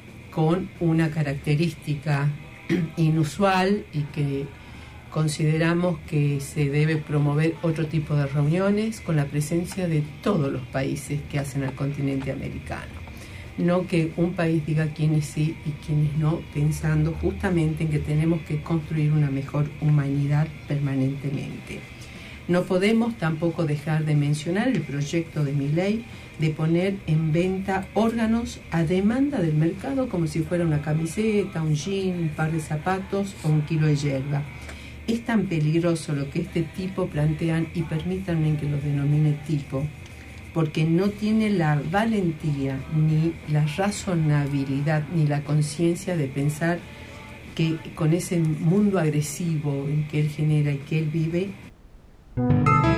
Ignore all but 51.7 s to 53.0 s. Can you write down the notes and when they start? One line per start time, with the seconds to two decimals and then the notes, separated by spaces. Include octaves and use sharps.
52.37 B2 B3
52.50 G#2 D3 D#3 G3
52.66 B2 A4 D#6 E6 C7
52.84 C#2 F3 G3 E4